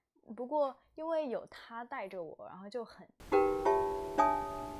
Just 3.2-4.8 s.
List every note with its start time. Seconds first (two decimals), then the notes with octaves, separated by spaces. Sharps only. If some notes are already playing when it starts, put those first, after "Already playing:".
3.32 D#4 F#4 G4 A#4 B4 G5
3.65 F4 G4 C#5 E5 A5
4.18 D4 C#5 E5 G#5 A5 D#6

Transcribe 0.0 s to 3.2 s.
不过因为有他带着我，然后就很